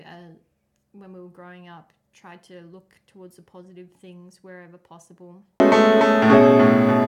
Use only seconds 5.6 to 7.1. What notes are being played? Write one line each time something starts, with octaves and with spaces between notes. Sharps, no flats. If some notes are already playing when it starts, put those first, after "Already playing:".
Already playing: G#3 A3 B3 C#4 F#4 C#5 E5
A3
A3
A2
B2 C#4 G#4 C#5 E5
A2
B2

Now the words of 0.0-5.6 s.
Uh, when we were growing up, tried to look towards the positive things wherever possible.